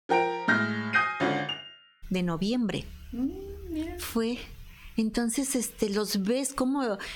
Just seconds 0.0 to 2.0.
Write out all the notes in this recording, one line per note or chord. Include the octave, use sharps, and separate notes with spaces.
F3 A#4 G5 A#5 D7
A2 G#3 F6 G6 A#6
G#5 D#6 G6 A#6 C7 D#7
G#1 D3 C#4 F4
F7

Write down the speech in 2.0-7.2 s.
noviembre. Mm, fue entonces, este, los ves como